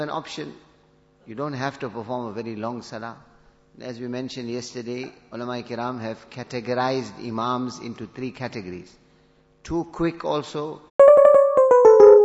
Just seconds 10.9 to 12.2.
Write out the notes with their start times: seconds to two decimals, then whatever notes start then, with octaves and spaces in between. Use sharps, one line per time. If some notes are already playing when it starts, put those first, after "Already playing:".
10.99 C#5
11.08 D5
11.17 C#5
11.25 D5
11.34 C#5
11.57 C5
11.71 B4
11.85 A4
12.00 G#4